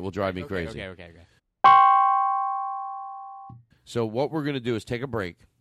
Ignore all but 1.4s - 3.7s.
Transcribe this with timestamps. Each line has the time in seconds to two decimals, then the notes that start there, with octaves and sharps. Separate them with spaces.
1.64 G5 C6 C#6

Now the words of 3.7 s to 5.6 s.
So what we're gonna do is take a break,